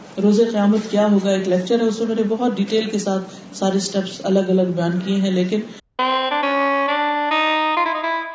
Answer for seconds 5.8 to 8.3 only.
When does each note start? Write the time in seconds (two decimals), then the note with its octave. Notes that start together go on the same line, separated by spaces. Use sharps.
5.99 C4
6.31 D4
6.43 C#4
6.88 D4
7.31 D#4
7.77 F4
7.85 E4
7.94 D#4
8.03 E4